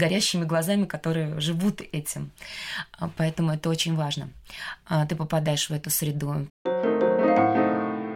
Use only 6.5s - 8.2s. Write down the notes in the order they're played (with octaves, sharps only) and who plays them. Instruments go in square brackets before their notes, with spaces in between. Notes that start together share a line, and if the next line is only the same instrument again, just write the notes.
[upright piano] F#3 [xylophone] C5
[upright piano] A3 C4 D#4 [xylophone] A#4
[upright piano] F#3 [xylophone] C5
[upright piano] A3 C4 D#4
[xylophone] F5
[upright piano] A2 [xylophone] F#5
[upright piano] A3 C4 D#4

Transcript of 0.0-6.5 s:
горящими глазами, которые живут этим. А, поэтому это очень важно. А, ты попадаешь в эту среду.